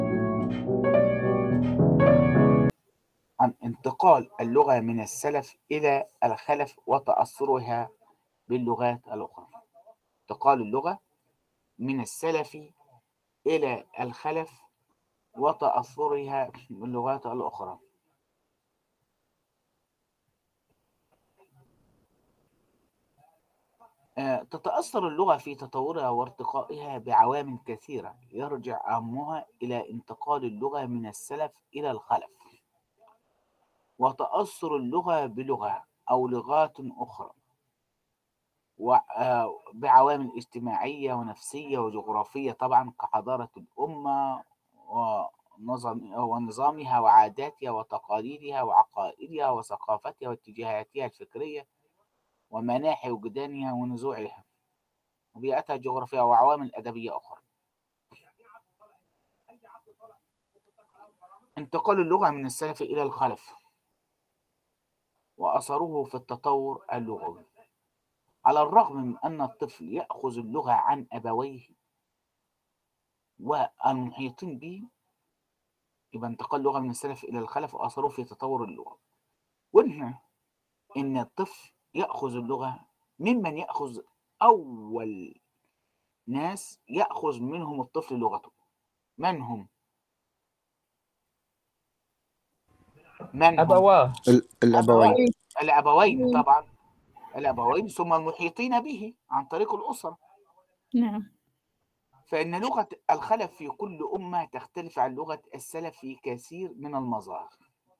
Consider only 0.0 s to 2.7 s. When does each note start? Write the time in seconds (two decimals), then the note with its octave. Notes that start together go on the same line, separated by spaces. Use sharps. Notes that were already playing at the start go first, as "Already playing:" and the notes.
Already playing: A#1 A2 F#3 A3 C#5
0.10 A2 F#3 A3
0.38 B1
0.66 B2 G3
0.84 C#5
0.94 B1 D5
1.22 B2 G3
1.50 E1
1.78 E2 C#3 E3 G#3
2.00 C#5
2.06 E1 D5
2.35 E2 C#3 E3 G#3